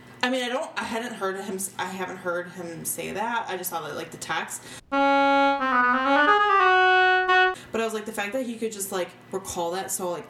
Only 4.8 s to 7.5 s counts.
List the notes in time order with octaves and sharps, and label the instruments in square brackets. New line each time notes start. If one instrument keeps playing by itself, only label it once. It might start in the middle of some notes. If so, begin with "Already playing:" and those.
[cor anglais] C#4
C4
B3
B3
C4
C#4
D4
G#4
G#4
G4
F#4
F#4